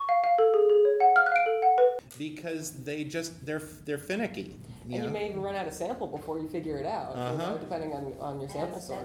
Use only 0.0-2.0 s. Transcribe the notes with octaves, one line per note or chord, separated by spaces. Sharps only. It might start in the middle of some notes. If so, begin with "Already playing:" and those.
Already playing: C#6
F5
F5
A4
G#4
G#4
C#5
F#5
F5 F6
F#6
F5 D7
A4
F#5
B4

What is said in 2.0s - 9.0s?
because they just they're they're finicky. You And you may even run out of sample before you figure it out, you know, Uh-huh. depending on, on your sample source.